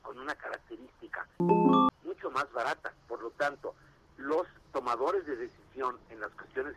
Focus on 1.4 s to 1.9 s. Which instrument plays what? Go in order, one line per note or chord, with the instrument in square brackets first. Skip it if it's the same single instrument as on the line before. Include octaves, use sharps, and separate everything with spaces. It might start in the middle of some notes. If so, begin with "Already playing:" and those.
Already playing: [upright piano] F3
[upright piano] G#3 [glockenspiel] A5
[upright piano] C4 [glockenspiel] C#6
[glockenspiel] D6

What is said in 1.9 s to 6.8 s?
mucho más barata. Por lo tanto, los tomadores de decisión en las cuestiones